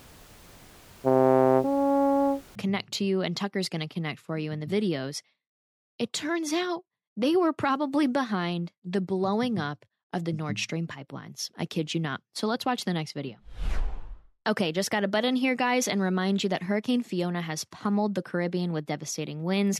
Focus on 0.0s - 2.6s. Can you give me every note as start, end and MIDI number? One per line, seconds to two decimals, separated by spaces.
1.05 1.59 48
1.65 2.34 61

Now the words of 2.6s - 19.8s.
connect to you and Tucker's going to connect for you in the videos. It turns out they were probably behind the blowing up of the Nord Stream pipelines. I kid you not. So let's watch the next video. Okay, just got to butt in here, guys, and remind you that Hurricane Fiona has pummeled the Caribbean with devastating winds,